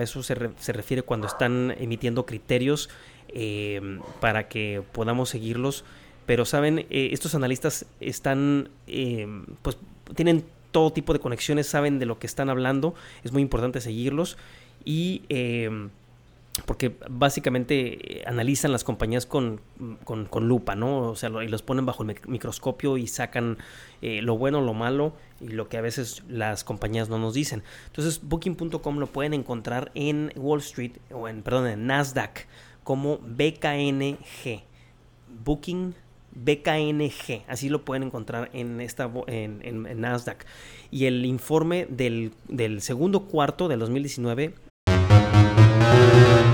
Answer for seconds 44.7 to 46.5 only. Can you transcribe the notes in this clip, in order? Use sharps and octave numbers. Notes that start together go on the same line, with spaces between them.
F#2
G#2
G#2
A2
A#2
B2
A#2
B2
A#2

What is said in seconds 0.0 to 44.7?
Eso se, refiere cuando están emitiendo criterios para que podamos seguirlos. Pero saben, estos analistas están, pues tienen todo tipo de conexiones, saben de lo que están hablando. Es muy importante seguirlos y porque básicamente eh, analizan las compañías con, lupa, ¿no? O sea, y los ponen bajo el microscopio y sacan eh, lo bueno, lo malo y lo que a veces las compañías no nos dicen. Entonces, Booking.com lo pueden encontrar en Wall Street o en, perdón, en Nasdaq como BKNG. Booking BKNG, así lo pueden encontrar en, esta, en, Nasdaq. Y el informe del, del segundo cuarto del 2019